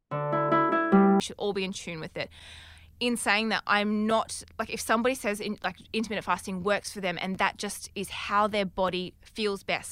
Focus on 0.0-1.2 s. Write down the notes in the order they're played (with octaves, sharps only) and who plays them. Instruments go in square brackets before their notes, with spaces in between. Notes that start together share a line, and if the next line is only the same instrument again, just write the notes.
[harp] D3
E4
E4
E4
G3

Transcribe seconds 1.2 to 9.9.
should all be in tune with it in saying that I'm not like if somebody says in, like intermittent fasting works for them and that just is how their body feels best.